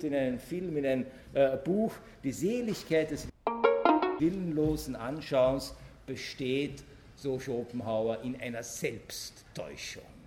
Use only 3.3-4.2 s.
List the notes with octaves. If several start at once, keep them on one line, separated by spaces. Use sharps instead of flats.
A#3
A#4 C#5
D#4 F4
F#4